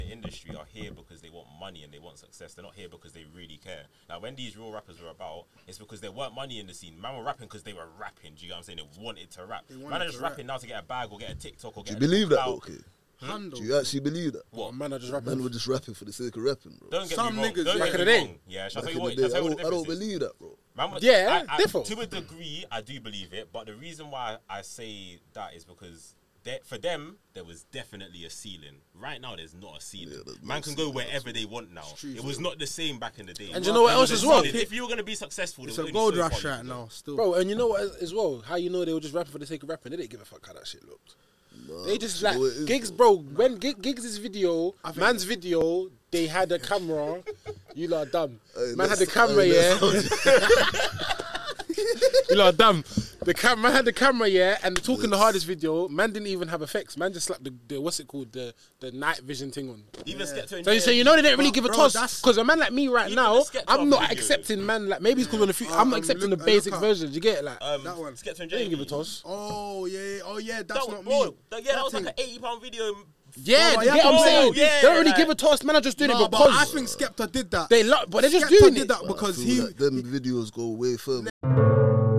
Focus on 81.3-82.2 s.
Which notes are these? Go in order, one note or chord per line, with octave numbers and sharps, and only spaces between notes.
C3
B2
A2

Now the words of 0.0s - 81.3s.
the industry are here because they want money and they want success. They're not here because they really care. Now, when these real rappers were about, it's because there weren't money in the scene. Man were rapping because they were rapping. Do you know what I'm saying? They wanted to rap. wanted Man are to just rap. rapping now to get a bag or get a TikTok or Do get. you a believe that, clout. okay? Hmm? Handle. Do you actually believe that? what oh, man are just rapping. Man were just rapping for the sake of rapping, bro. Don't get Some me wrong. niggas- Don't Back get in me the wrong. day. Yeah, shall I Back tell you in what? the Shall I day, tell you what don't, I don't believe that, bro. Man, Yeah, I, I, defo. to a degree, I do believe it, but the reason why I say that is because they, for them there was definitely a ceiling. Right now, there's not a ceiling. Yeah, Man can go wherever they want now. true, It was not the same back in the day. And you know what else as well? ceiling. If you were gonna be successful, It's a gold so rush right now, still. Bro, and you know what as, as well? How you know they were just rapping for the sake of rapping? They didn't give a fuck how that shit looked. Nah, They just like what it is, gigs, though? bro. When Gig, Giggs' video, man's video, they had a camera. You lot are dumb. Hey, Man had the camera, yeah. let's- you lot are dumb. The cam- man had the camera, yeah, and talking the hardest video. Man didn't even have effects. Man just slapped the, the what's it called the the night vision thing on. Even Skepta So, Jay- so you know they didn't really But, give a bro, toss that's- because a man like me right Even now, the sketch I'm not video. accepting man like maybe it's because on the few, I'm not um, accepting look- the uh, basic look up. versions. You get it, like um, That one. Skepta and they didn't give a toss. Oh yeah, oh yeah, that's That, not bro, me. that- yeah, that was thing. like an eighty pound video. Yeah, Bro, you yeah, get what I'm bro, saying. yeah, they don't really like- give a toss. Man I just doing No, it but I think Skepta did that. they love, but they're just Skepta doing did it. that because he. like them videos go way further.